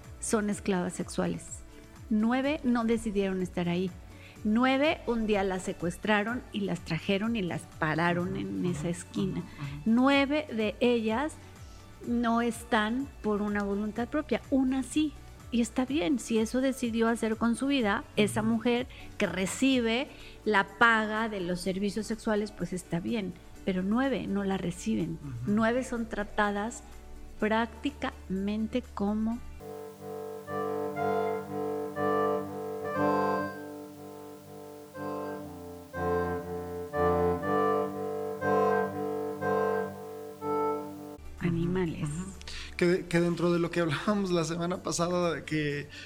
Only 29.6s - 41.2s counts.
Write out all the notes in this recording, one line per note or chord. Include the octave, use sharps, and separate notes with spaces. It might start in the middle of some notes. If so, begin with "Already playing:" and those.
Already playing: G2 D3
G2 D3
G2 D3 D5
G2 D3 F5
G2 D3
G2 D3 D5
G2 D3
D5
G2 D3 C5
G2 D3
G2 D3
G2 D3
G2 D3 C5
F2 D3
F2 D3 C5
F2 D3
F2 D3 D5
G2 D3 D5
G2 D3
G2 D3 C5
G2 D3
G2 D3 C5
G2 D3
G2 D3 A4
G2 D3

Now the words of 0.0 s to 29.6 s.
son esclavas sexuales. 9 no decidieron estar ahí. 9 un día las secuestraron y las trajeron y las pararon en esa esquina. 9 de ellas no están por una voluntad propia. Una sí, y está bien, si eso decidió hacer con su vida, esa mujer que recibe la paga de los servicios sexuales, pues está bien, pero nueve no la reciben. Nueve son tratadas prácticamente como